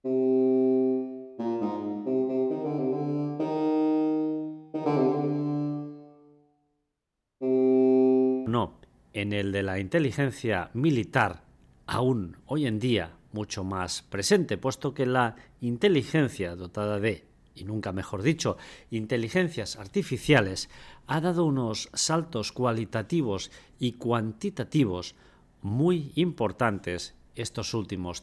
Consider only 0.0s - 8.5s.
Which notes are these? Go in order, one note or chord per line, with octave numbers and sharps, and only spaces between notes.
C3
A#2
G#2
C3
C3
D#3
D3
C3
D3
D#3
D#3
D3
C3
D3
C3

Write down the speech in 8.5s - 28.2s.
no, en el de la inteligencia militar, aún hoy en día mucho más presente, puesto que la inteligencia dotada de y nunca mejor dicho, inteligencias artificiales, ha dado unos saltos cualitativos y cuantitativos muy importantes estos últimos